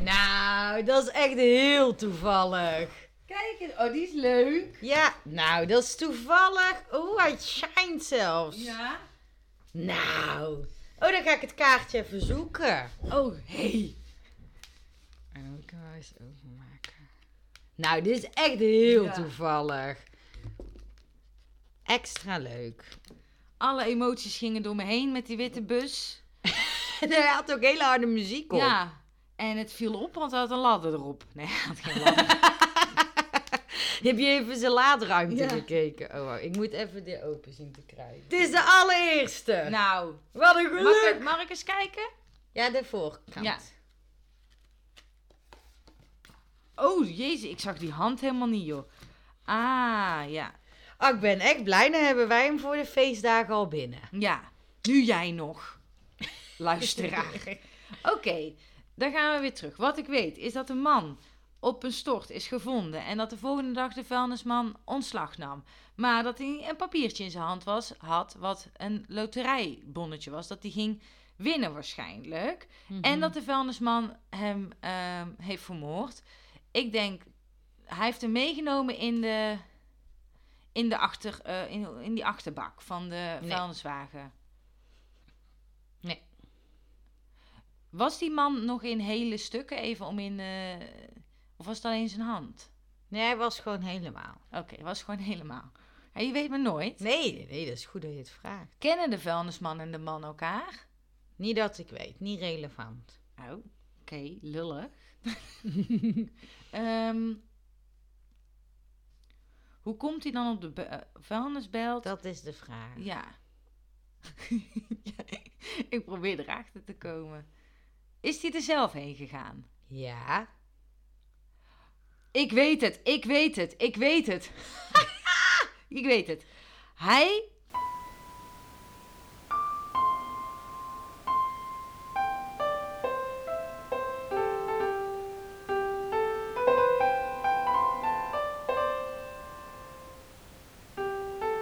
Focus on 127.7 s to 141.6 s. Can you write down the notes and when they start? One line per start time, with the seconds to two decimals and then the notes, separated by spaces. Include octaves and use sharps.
127.74 B5
129.51 D6
129.95 C6
131.27 C6
132.16 G5
132.60 D5
133.04 C5
133.47 E5
133.92 C5
134.31 G4
134.36 A4
134.68 A4
134.80 G4
135.69 G4
136.12 A4
136.56 B4
136.67 C5
136.78 B4
137.00 G5
137.44 G5
137.67 B5
137.74 C6
138.03 A5
138.33 D5
138.69 C5
138.77 D5
140.97 G4
141.41 A4